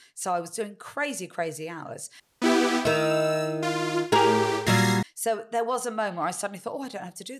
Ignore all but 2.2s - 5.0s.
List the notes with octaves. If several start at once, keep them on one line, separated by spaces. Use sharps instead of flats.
B3 E4 G4
D#3 E4 E6
F4
A2 G4 G#4 A#4
A#2 F#3 G3 G#6 A#6 C7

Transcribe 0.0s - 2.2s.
So I was doing crazy, crazy hours.